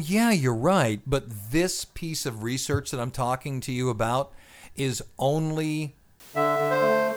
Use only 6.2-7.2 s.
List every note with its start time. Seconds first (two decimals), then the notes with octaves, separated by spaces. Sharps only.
6.35 D3 E5
6.59 D3
6.71 C5
6.82 A3